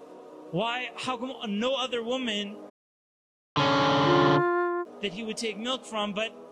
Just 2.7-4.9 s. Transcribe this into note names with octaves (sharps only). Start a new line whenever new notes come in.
D3 C#4
F4